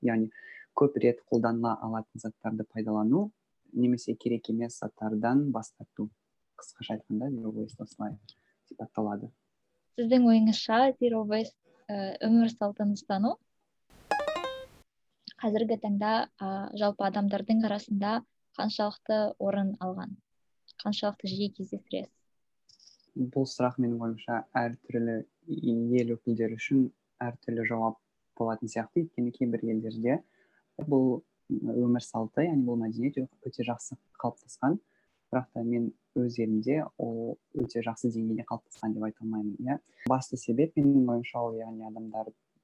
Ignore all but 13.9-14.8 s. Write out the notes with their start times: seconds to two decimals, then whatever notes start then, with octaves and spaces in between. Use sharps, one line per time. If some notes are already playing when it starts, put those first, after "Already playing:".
14.11 G#5
14.19 D5
14.28 D#5
14.36 F4
14.44 C5